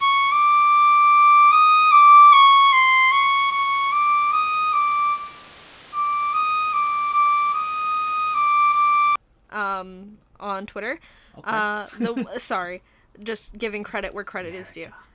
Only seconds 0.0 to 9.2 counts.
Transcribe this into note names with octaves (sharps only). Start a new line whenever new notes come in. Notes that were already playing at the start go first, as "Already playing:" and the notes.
Already playing: C#6
D6
D#6
D6
C#6
C6
C#6
C#6
D6
D#6
D6
D6
D#6
D6
D6
D#6
D6
D6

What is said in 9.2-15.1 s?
um, on Twitter. Okay. Uh, the sorry, just giving credit where credit is due.